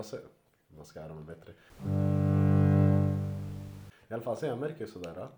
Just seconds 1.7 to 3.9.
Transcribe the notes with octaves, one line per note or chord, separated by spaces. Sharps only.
G2 D3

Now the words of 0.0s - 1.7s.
sen, man ska höra mig bättre.